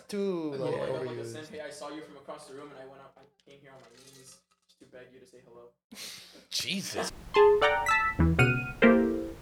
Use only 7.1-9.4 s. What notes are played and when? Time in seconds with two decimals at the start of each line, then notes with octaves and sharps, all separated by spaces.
7.34 G#4 A5 C6
7.61 A4 D5 F#5 G5 A#5 D6
7.86 A5 E6 B6
8.19 E2 E3
8.39 C#2 B2 F#5 F6 D#7
8.82 A#3 E4 G4 A4 A#4 C5